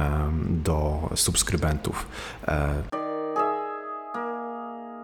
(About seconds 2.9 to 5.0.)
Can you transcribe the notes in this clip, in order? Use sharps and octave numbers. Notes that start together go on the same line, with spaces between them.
D#3 D5
G#4 D#5 E5
A#3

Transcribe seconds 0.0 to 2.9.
do subskrybentów,